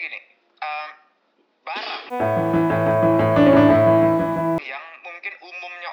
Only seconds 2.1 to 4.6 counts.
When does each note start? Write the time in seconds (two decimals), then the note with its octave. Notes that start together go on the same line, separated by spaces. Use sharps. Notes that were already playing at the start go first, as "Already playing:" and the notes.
Already playing: B3
2.20 A2
2.36 E3
2.53 E3
2.70 A2
2.86 A2
3.02 E3
3.19 A2
3.36 E3 D4
3.46 C#4
3.53 A2 D4
3.69 A2 E4
3.86 E3
4.02 E3
4.19 E3
4.36 E3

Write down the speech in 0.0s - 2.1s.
gini eh, barang